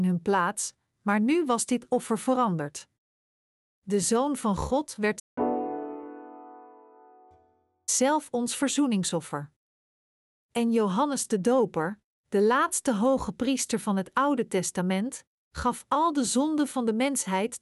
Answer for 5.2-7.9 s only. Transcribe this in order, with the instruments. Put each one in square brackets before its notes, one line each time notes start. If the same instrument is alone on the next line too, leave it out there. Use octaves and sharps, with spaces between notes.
[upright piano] B3 D4 E4 F#4 A4